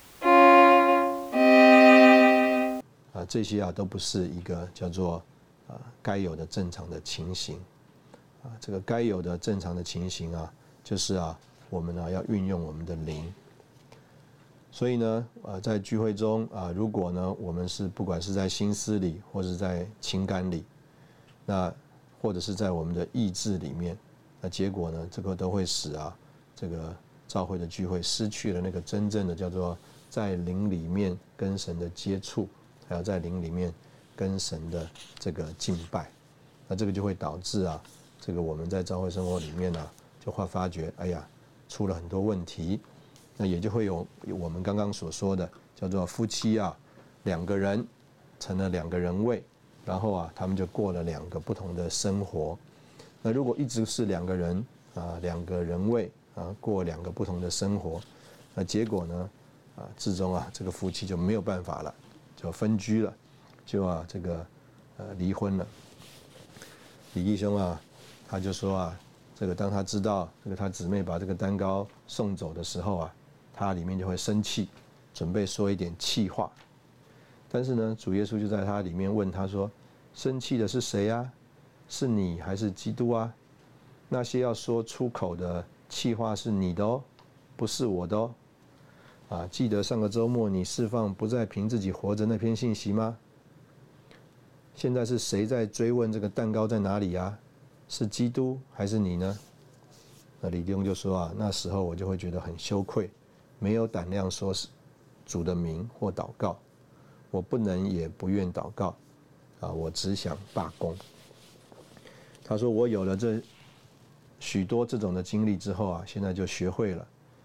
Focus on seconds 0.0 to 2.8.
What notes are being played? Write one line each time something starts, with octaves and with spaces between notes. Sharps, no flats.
C#4 F4
C4 G4 D#5